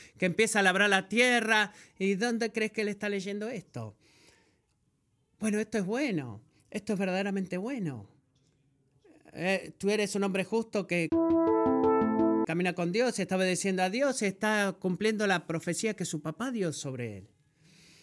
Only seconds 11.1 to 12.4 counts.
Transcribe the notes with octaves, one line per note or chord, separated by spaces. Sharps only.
E4
E4
A4
C4
A4
A3
E4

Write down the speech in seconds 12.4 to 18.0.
camina con Dios, está obedeciendo a Dios, está cumpliendo la profecía que su papá dio sobre él.